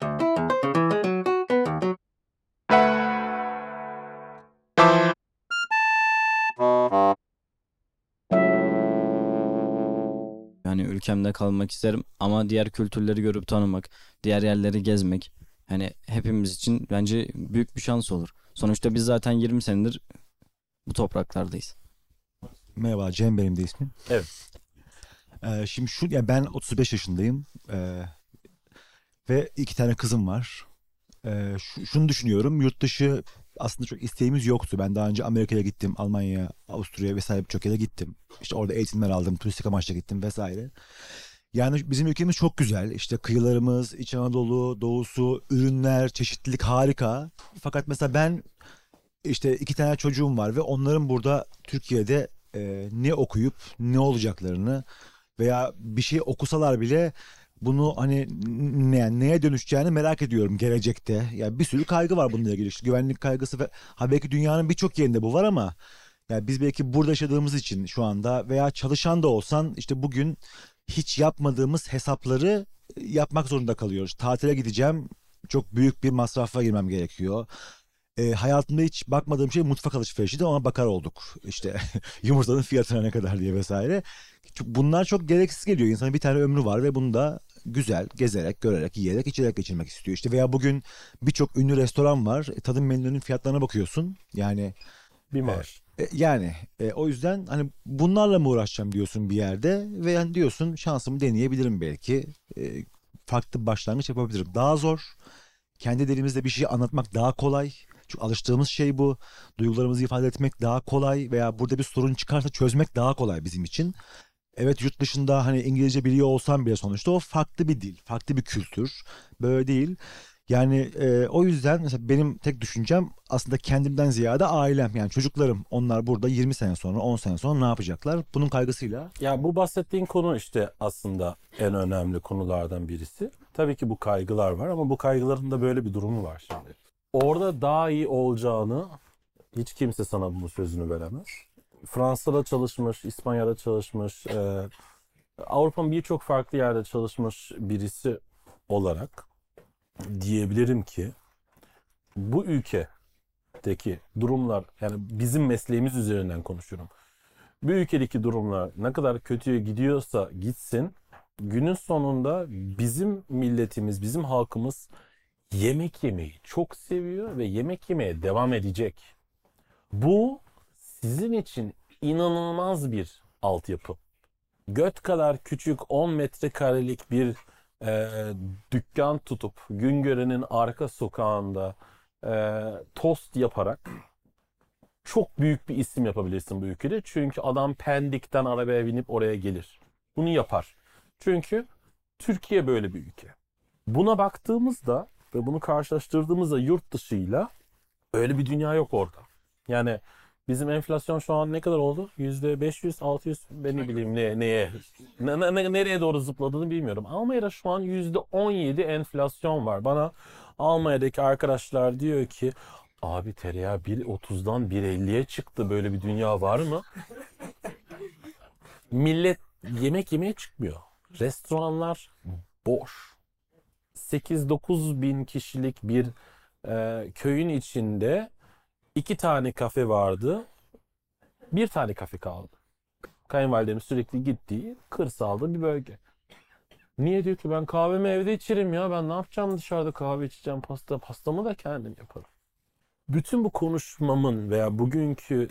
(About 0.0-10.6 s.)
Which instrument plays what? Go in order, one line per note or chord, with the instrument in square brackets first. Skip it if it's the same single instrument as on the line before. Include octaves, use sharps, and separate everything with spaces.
[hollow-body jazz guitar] D2
E4
E2
C5
C#3
E3
G#3
F#3
F#4
B3
D#2
F#3
[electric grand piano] D2 A3 B4 E5 F#5
E3 F3 C5 E5 A5 D6
[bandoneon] F6
A5
B2
G2
[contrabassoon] C#2 [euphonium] A2 [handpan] F#3 E5